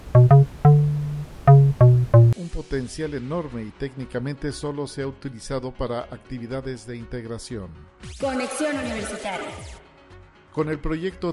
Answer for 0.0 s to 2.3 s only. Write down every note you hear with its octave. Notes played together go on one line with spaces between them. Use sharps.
B2
C#3
D3
C#3
B2
A#2